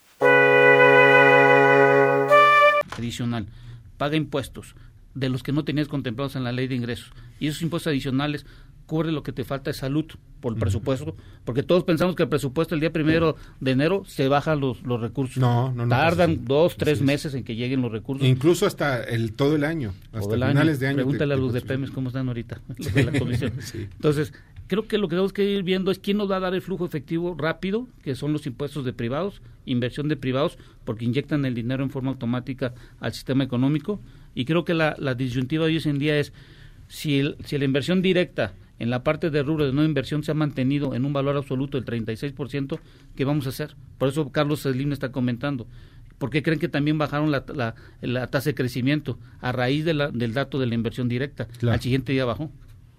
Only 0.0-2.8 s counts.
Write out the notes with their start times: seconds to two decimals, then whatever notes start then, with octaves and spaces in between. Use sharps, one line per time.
0.21 C#3 B4
2.29 D5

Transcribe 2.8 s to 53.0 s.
adicional, paga impuestos de los que no tenías contemplados en la ley de ingresos y esos impuestos adicionales cubre lo que te falta de salud por el presupuesto? Porque todos pensamos que el presupuesto el día primero de enero se bajan los, los recursos. No, no, no. Tardan dos, tres meses en que lleguen los recursos. Incluso hasta el todo el año, hasta el año. finales de año. Pregúntale te- a los de. Pemex cómo están ahorita, los de la comisión. Sí. Entonces, creo que lo que tenemos que ir viendo es quién nos va a dar el flujo efectivo rápido, que son los impuestos de privados, inversión de privados, porque inyectan el dinero en forma automática al sistema económico. Y creo que la, la disyuntiva de hoy en día es si, el- si la inversión directa en la parte de rubro de no inversión se ha mantenido en un valor absoluto del 36%, ¿qué vamos a hacer? Por eso Carlos Slim está comentando. ¿Por qué creen que también bajaron la, la, la tasa de crecimiento? A raíz de la- del dato de la inversión directa. Claro. Al siguiente día bajó.